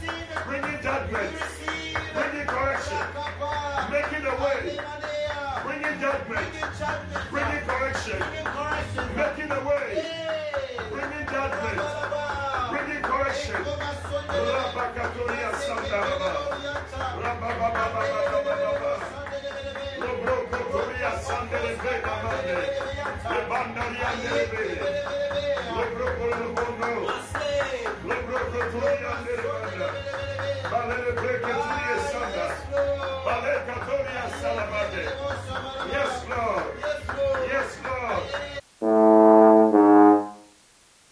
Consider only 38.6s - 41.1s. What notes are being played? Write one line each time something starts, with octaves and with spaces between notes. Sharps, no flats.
A2
G#2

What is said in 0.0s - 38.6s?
Bringing judgment. Bringing correction. Making a way. Bringing judgment. Bringing correction. Making a way. Bringing judgment. Bringing correction. Rabakatoria Sandere. Lebandaria Nebe. Lobrokotoria Yes, Lord. Yes, Lord.